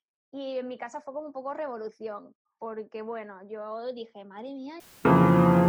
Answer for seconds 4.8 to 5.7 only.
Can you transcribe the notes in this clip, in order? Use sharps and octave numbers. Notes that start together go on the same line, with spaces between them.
F2 C#3 E3 F3 A#3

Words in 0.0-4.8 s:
y en mi casa fue como un poco revolución, porque bueno, yo dije, madre mía,